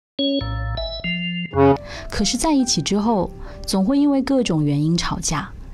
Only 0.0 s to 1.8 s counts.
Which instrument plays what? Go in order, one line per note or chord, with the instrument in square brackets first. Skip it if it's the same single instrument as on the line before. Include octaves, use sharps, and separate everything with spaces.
[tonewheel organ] C#4 C#5
A#1 A2
G#1 E5
F3
[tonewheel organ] F#2 [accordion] C#3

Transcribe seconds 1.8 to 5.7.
可是在一起之后，总会因为各种原因吵架，